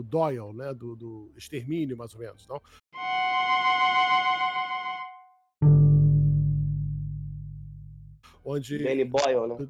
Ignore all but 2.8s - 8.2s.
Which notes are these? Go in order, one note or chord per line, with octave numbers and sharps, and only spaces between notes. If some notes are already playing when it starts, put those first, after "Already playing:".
F#5 C6
G#1 D3